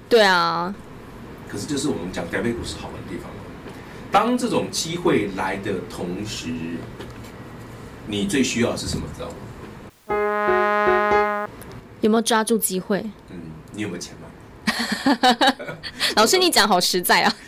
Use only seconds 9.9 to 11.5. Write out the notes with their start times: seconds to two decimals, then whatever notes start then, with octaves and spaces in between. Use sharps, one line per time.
10.10 G#3 G#4
10.48 F#4
10.87 F#4
11.11 G#4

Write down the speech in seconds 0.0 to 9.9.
对啊，可是就是我们讲台北股市好玩的地方。当这种机会来的同时，你最需要的是什么？知道吗？